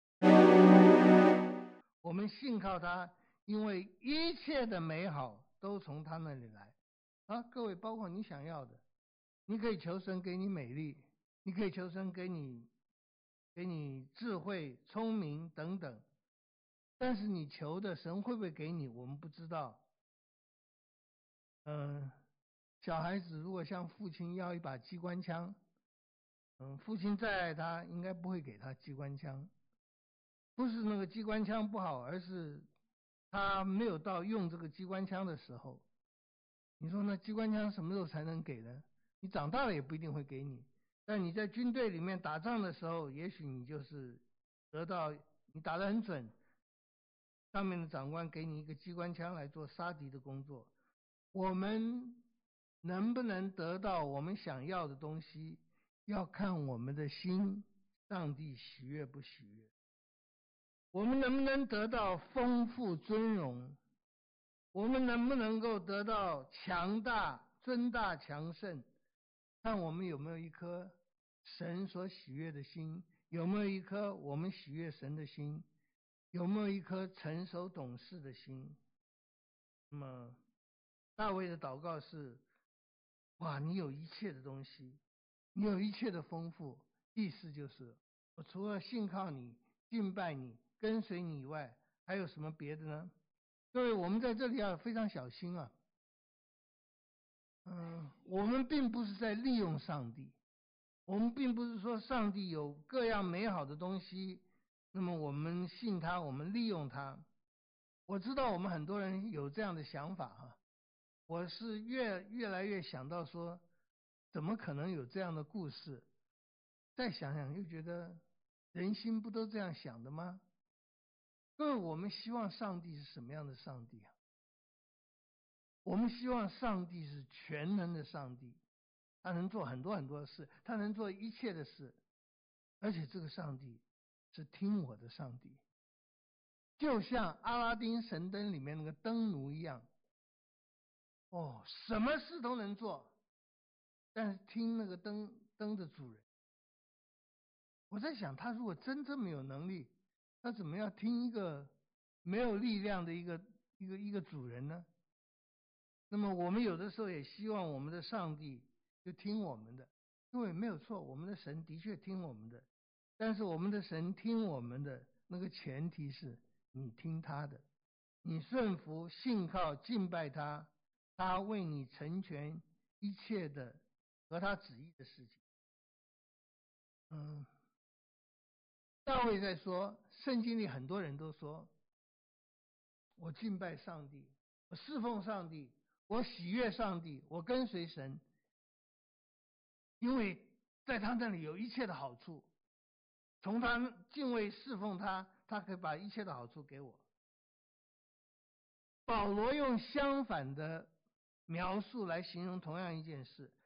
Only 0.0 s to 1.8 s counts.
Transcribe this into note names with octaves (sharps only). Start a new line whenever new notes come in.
F#3 B3 D4 D#4 F#4 G4